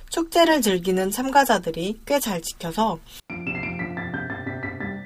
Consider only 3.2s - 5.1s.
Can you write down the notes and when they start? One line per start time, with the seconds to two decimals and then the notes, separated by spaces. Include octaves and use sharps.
3.30 F3 D7
3.46 C3 E7
3.55 C7
3.63 F3 D7
3.79 F3 B6
3.97 C3 A6
4.13 C3 G6
4.29 C3 A6
4.46 C3 B6
4.63 C3 B6
4.80 G3 A6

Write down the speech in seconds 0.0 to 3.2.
축제를 즐기는 참가자들이 꽤 잘 지켜서